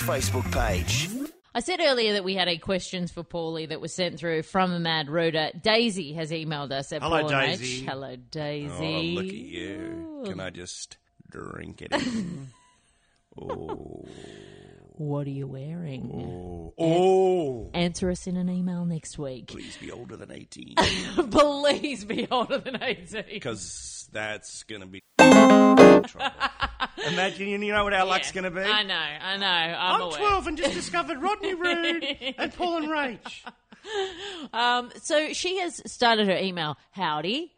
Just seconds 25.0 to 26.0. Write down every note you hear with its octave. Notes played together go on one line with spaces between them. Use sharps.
C4 D#4 C5 A5 C#6
G#3 A3 C5
G#3
C#2 D#3 F#3 D4 G#4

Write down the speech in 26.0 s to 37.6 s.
trouble. Imagine, you know what our luck's going to be? I know, I know. I'm, I'm 12 and just discovered Rodney Rude and Paul and Rach. Um, so she has started her email. Howdy.